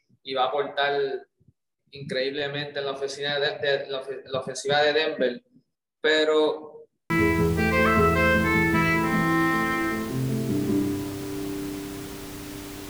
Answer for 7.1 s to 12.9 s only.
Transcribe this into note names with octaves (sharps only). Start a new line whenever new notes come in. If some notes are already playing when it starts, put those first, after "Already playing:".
Already playing: E3 A3 E4
E2
E2
A3 G4
A3 C5
E5
E2 E5
A3 C5
E3
A4
E3
E3 E4
A3
C4
E3
E4
A3
E4
A3
C3
A3
G2
G2